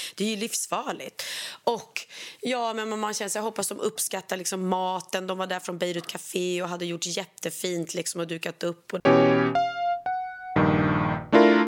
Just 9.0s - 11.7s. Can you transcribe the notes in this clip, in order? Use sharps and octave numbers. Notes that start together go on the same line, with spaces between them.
B2 E3 C#4 G4 C#5
F5
F#5
A#1 G2 D#3
A3 D4 E4 F4 A#4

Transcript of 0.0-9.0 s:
Det är ju livsfarligt. Och ja, men man känner sig, jag hoppas de uppskattar liksom maten. De var där från Beirut Café och hade gjort jättefint liksom och dukat upp och